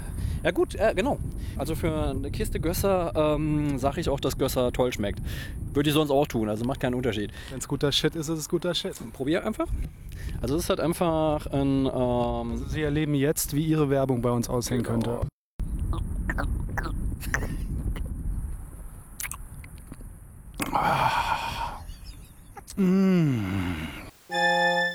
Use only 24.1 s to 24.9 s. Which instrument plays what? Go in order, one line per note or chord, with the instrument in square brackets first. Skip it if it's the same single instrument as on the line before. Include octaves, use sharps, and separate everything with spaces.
[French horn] F3 [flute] G#5 [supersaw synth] A6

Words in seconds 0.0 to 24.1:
Ja gut, äh, genau. Also für eine Kiste Gösser ähm, sage ich auch, dass Gösser toll schmeckt. Würde ich sonst auch tun, also macht keinen Unterschied. Wenn es guter Shit ist, ist es guter Shit. Probier einfach. Also es ist halt einfach ein... Ähm, Sie erleben jetzt, wie Ihre Werbung bei uns aussehen Genau. könnte. Mmh,